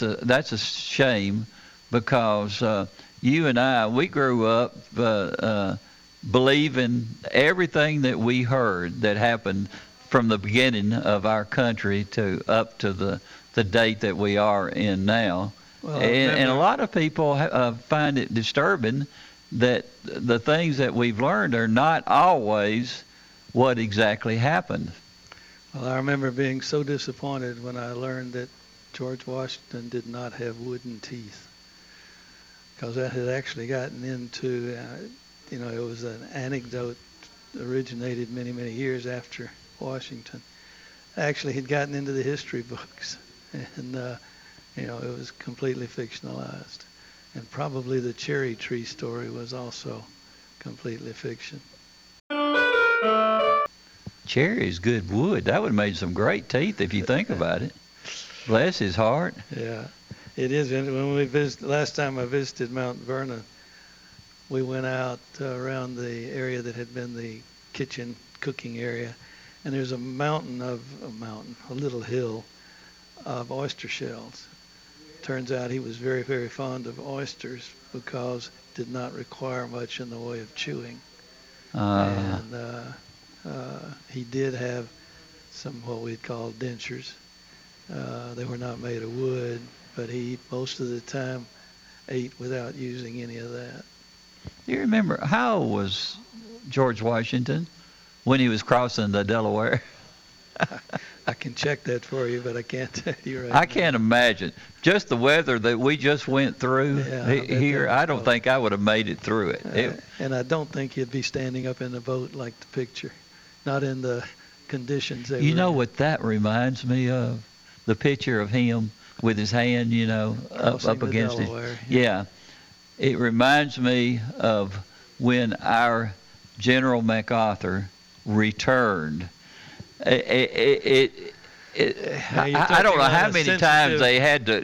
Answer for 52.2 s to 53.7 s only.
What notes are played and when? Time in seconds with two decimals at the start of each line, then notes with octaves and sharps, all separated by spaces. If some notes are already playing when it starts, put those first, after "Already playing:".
52.30 D4
52.54 B4
52.72 A#4
53.02 A3
53.39 D5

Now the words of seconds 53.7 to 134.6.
Cherry is good wood. That would have made some great teeth if you think about it. Bless his heart. Yeah, it is. And when we visit, last time I visited Mount Vernon, we went out uh, around the area that had been the kitchen cooking area, and there's a mountain of a mountain, a little hill of oyster shells. Turns out he was very, very fond of oysters because it did not require much in the way of chewing. Uh, and uh, uh, he did have some what we'd call dentures. Uh, they were not made of wood, but he most of the time ate without using any of that. you remember how was George Washington when he was crossing the Delaware? I can check that for you, but I can't tell you right I can't imagine just the weather that we just went through Yeah, I he- bet here. I don't think I would have made it through it. Uh, It- and I don't think you'd be standing up in the boat like the picture, not in the conditions they you know in. what that reminds me of? The picture of him with his hand, you know, up Crossing up against it. Delaware, Yeah, it reminds me of when our General MacArthur returned. It, it, it, it, Now, you're I, I don't know how many times they had to,